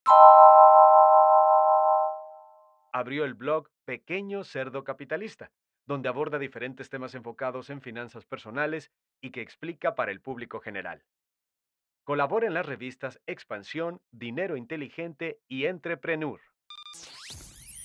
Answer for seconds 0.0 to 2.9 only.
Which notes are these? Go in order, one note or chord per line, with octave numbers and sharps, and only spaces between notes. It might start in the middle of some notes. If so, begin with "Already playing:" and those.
D#5 G5 A5 B5 C6 E6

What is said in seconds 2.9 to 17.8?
abrió el blog Pequeño Cerdo Capitalista, donde aborda diferentes temas enfocados en finanzas personales y que explica para el público general. Colabora en las revistas Expansión, Dinero Inteligente y Entrepreneur.